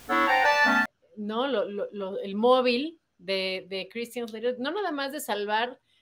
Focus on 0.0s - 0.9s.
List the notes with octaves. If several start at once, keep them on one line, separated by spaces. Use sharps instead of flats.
B3 D4 E4 A4 C#5
C5 F#5 G5 A5 A#5
B4 D5 A5
A3 B3 C#4 A5